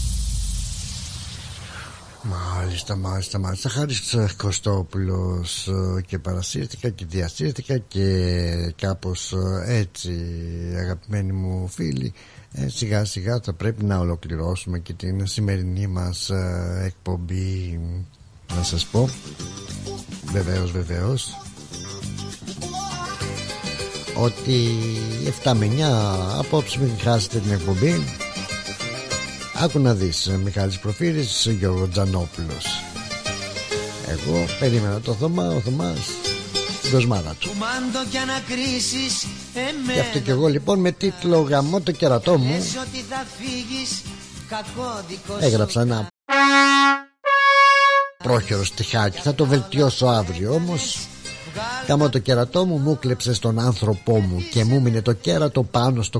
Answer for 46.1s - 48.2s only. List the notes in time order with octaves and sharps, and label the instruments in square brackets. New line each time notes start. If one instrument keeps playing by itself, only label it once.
[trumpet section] C#4
C#5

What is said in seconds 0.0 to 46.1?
Μάλιστα, μάλιστα, μάλιστα. Χάρης Κωστόπουλος ε, και παρασύρθηκα και διασύρθηκα και κάπως ε, έτσι αγαπημένοι μου φίλοι ε, σιγά σιγά θα πρέπει να ολοκληρώσουμε και την σημερινή μας εκπομπή. Να σας πω. Βεβαίως βεβαίως. Ότι 7 με 9 απόψε μην χάσετε την εκπομπή Άκου να δεις Μιχάλης Προφύρης Γιώργος Τζανόπουλος. Εγώ περίμενα το Θωμά Ο Θωμάς την κοσμάδα του. Γι' αυτό και εγώ λοιπόν με τίτλο Γαμώ το κερατό μου Έγραψα ένα